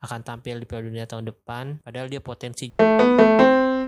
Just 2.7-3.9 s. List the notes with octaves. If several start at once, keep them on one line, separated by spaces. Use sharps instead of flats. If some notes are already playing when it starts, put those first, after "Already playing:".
A3
B3
A3
C4